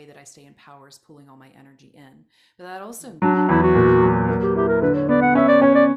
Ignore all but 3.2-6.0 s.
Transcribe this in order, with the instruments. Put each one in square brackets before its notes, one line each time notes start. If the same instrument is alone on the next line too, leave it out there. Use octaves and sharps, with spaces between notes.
[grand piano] F#3 [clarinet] D4
[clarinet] D4
[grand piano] E2 [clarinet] E4
[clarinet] F#4
[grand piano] A#2
F#3
A#3
[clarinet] G4
[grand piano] E4 [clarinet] G4
[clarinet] A#4
[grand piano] D3 [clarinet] B4
[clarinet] C#5
[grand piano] B3 [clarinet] D5
[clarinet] F#5
[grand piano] C#4 [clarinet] E5
[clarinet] D5
[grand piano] C#4 [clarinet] C#5
[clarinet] D5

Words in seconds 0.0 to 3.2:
that i stay in power is pulling all my energy in but that also mm-hmm.